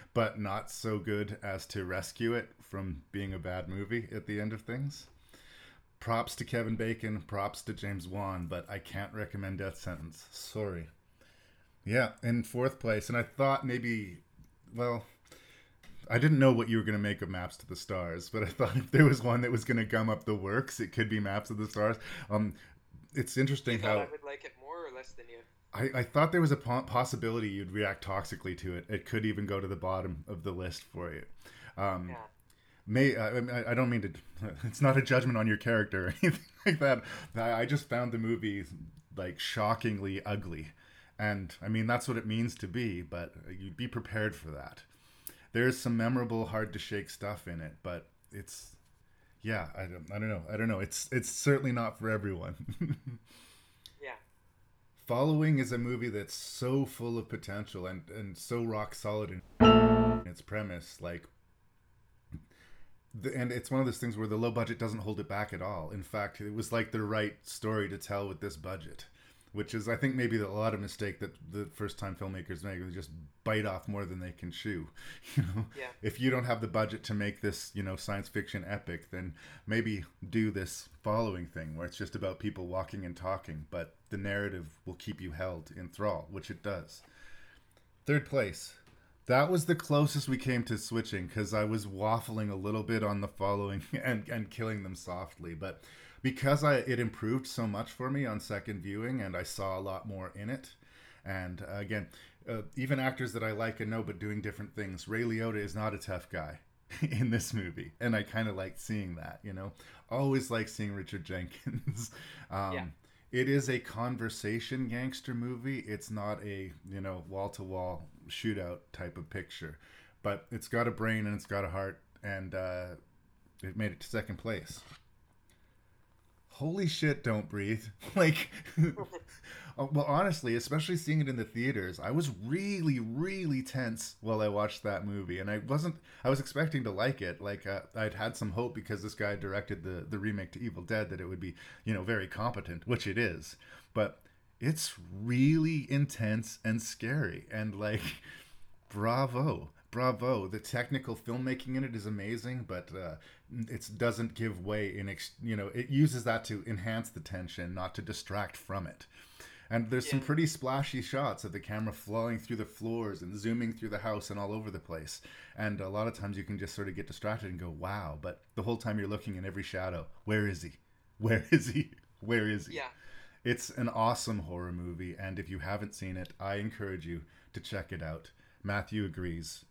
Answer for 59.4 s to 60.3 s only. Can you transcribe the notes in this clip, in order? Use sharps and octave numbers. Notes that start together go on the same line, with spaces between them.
A#1 A3 A4 E6 F7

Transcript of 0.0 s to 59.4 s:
but not so good as to rescue it from being a bad movie at the end of things. Props to Kevin Bacon, props to James Wan, but I can't recommend Death Sentence. Sorry. Yeah, in fourth place, and I thought maybe, well, I didn't know what you were going to make of Maps to the Stars, but I thought if there was one that was going to gum up the works, it could be Maps to the Stars. Um, it's interesting how I would like it more or less than you? I, I thought there was a possibility you'd react toxically to it. It could even go to the bottom of the list for you. Um, Yeah. May I, I don't mean to. It's not a judgment on your character or anything like that. I I just found the movie like shockingly ugly, and I mean that's what it means to be. But you'd be prepared for that. There's some memorable, hard to shake stuff in it, but it's yeah. I don't. I don't know. I don't know. It's it's certainly not for everyone. Following is a movie that's so full of potential and, and so rock solid in